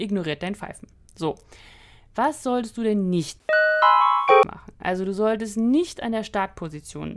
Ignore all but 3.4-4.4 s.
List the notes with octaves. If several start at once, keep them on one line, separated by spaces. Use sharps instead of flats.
D#5 F#6
G#5 B5 C6 E6
C#6
G#4 A4 C5 G5 C#6 D7